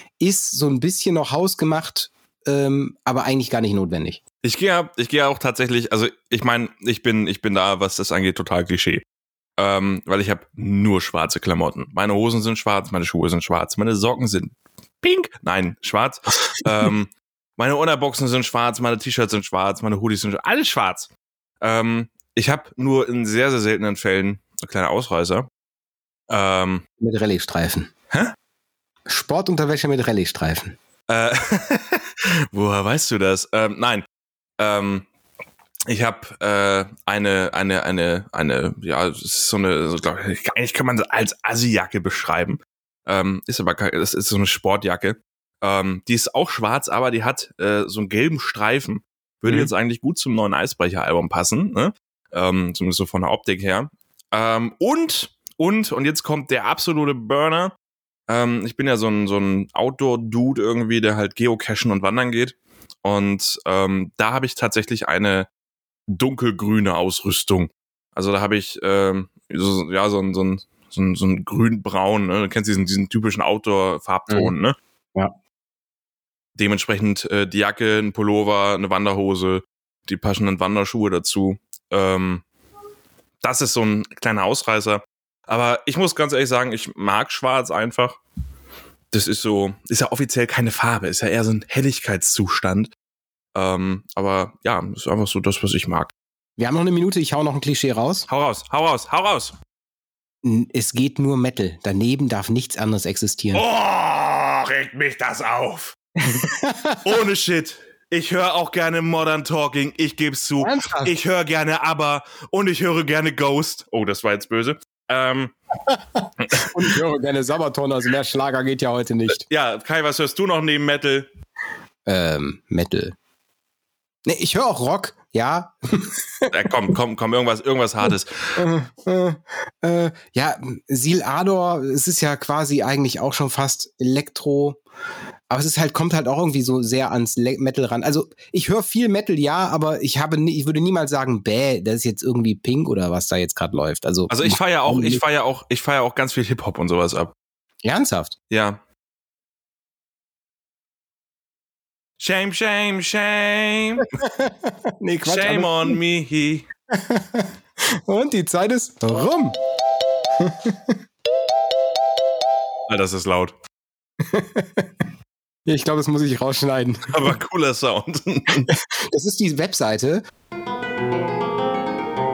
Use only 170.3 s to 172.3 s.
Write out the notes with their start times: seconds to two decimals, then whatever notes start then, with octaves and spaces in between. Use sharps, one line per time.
170.52 F4
170.66 B3
170.82 B4
170.98 B2
171.12 F3
171.28 G#4
171.41 A#3
171.58 C4
171.74 C#5
171.86 D#4
171.98 A#4
172.17 C3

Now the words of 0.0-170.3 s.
ist so ein bisschen noch hausgemacht, ähm, aber eigentlich gar nicht notwendig. Ich gehe ich gehe auch tatsächlich, also ich meine, ich bin, ich bin da, was das angeht, total Klischee. Ähm, weil ich habe nur schwarze Klamotten. Meine Hosen sind schwarz, meine Schuhe sind schwarz, meine Socken sind pink, nein, schwarz. ähm, meine Unterboxen sind schwarz, meine T-Shirts sind schwarz, meine Hoodies sind alles schwarz. Ähm, ich habe nur in sehr, sehr seltenen Fällen kleine Ausreißer. Ähm, Mit Rallye-Streifen. Hä? Sportunterwäsche mit Rallye-Streifen. Äh, woher weißt du das? Ähm, nein. Ähm, ich habe äh, eine, eine, eine, eine, ja, es ist so eine, so, glaub ich, eigentlich kann man das als Assi-Jacke beschreiben. Ähm, ist aber das ist so eine Sportjacke. Ähm, die ist auch schwarz, aber die hat äh, so einen gelben Streifen. Würde Mhm. jetzt eigentlich gut zum neuen Eisbrecher-Album passen, ne? Ähm, zumindest so von der Optik her. Ähm, und, und, und jetzt kommt der absolute Burner. Ähm, ich bin ja so ein, so ein Outdoor-Dude irgendwie, der halt geocachen und wandern geht. Und ähm, da habe ich tatsächlich eine dunkelgrüne Ausrüstung. Also da habe ich ähm, so, ja so ein, so ein, so ein, so ein grün-braun, ne? du kennst diesen, diesen typischen Outdoor-Farbton, ne? Ja. Dementsprechend äh, die Jacke, ein Pullover, eine Wanderhose, die passenden Wanderschuhe dazu. Ähm, das ist so ein kleiner Ausreißer. Aber ich muss ganz ehrlich sagen, ich mag Schwarz einfach. Das ist so, ist ja offiziell keine Farbe, ist ja eher so ein Helligkeitszustand. Ähm, aber ja, ist einfach so das, was ich mag. Wir haben noch eine Minute, ich hau noch ein Klischee raus. Hau raus, hau raus, hau raus! Es geht nur Metal. Daneben darf nichts anderes existieren. Oh, regt mich das auf! Ohne Shit. Ich höre auch gerne Modern Talking, ich geb's zu. Ernsthaft? Ich höre gerne ABBA und ich höre gerne Ghost. Oh, das war jetzt böse. Ähm, Und ich höre gerne Sabaton, also mehr Schlager geht ja heute nicht. ja, Kai, was hörst du noch neben Metal? Ähm, Metal. Nee, ich höre auch Rock, ja. Äh, komm, komm, komm, irgendwas, irgendwas Hartes. äh, äh, äh, ja, Seal Ador, es ist ja quasi eigentlich auch schon fast Elektro. Aber es ist halt, kommt halt auch irgendwie so sehr ans Metal ran. Also ich höre viel Metal, ja, aber ich habe ich würde niemals sagen, bäh, das ist jetzt irgendwie Pink oder was da jetzt gerade läuft. Also, Also ich feiere auch, ich feiere auch, ich feiere auch ganz viel Hip-Hop und sowas ab. ernsthaft. Ja. Shame, shame, shame. nee, shame aber- on me. Und die Zeit ist rum. Das ist laut. Ich glaube, das muss ich rausschneiden. Aber cooler Sound. Das ist die Webseite.